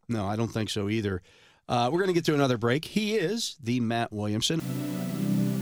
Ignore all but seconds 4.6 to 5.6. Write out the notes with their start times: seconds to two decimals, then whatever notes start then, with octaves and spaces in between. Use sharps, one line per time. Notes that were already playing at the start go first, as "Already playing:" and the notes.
Already playing: C3 F#3 B3 D4 E5
4.98 C3 E3 G3 D4